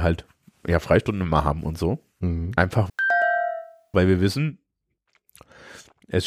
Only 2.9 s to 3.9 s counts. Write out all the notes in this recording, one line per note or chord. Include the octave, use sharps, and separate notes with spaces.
G6
F5
E5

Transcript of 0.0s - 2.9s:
halt ja Freistunden immer haben und so. Mhm. Einfach